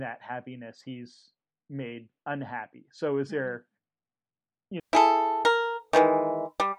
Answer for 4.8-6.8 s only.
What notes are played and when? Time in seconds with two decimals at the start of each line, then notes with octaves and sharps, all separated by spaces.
4.93 E4 G#4 A4
5.45 A#4
5.93 D#3 E3 F#3 G#3
6.60 G3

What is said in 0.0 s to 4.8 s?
that happiness he's made unhappy. So is there you